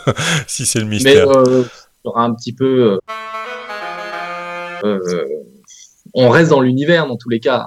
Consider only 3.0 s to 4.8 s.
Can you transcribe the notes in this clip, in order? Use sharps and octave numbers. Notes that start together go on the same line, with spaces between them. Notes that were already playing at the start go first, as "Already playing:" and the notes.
A3
A3
B3
G#3
F3
G#3
F3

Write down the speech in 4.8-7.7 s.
euh, on reste dans l'univers dans tous les cas.